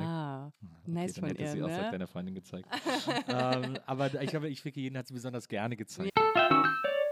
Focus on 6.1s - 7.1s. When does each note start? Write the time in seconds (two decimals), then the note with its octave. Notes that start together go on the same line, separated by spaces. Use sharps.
6.17 A4
6.36 F4 E5 G5
6.50 D#3 C#4 F#4 E6
6.64 E6 G6
6.84 C#5 D5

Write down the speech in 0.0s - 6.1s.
Ja, nice Okay, dann von hätte ihr, sie auch sagt ne? deiner Freundin gezeigt. ähm, aber ich glaube, ich ficke jeden hat sie besonders gerne gezeigt.